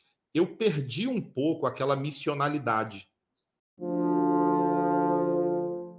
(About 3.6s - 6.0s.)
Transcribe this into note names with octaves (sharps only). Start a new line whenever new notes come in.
D2 F3